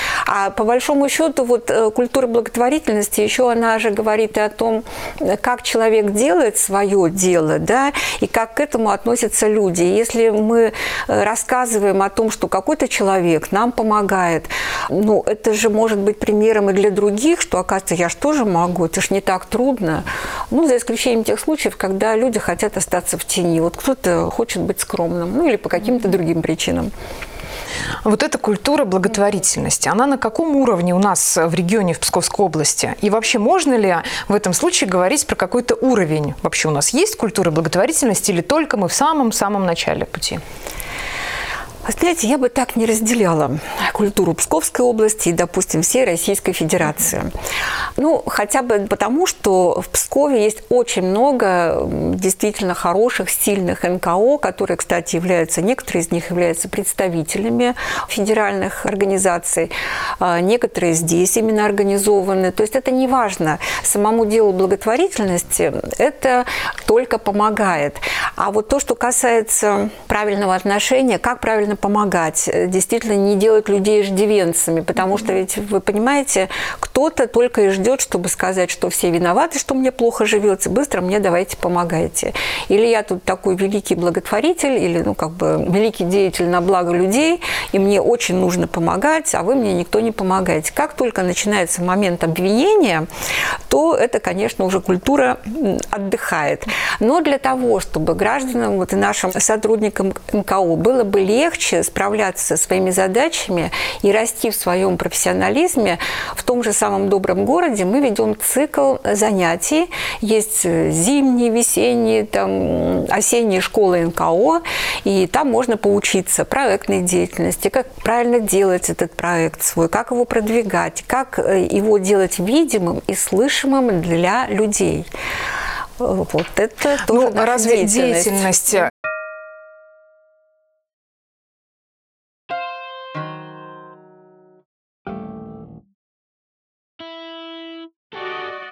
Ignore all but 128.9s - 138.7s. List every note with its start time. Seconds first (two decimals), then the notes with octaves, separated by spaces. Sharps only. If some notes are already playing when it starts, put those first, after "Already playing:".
129.04 D#5 D6 F6 A#6 D#7
132.51 C5 F5
133.14 D#3 F#3
135.07 D#1 A1 G3 A3 G4
137.00 E4
138.13 F#4 G4 A4 D5 D#5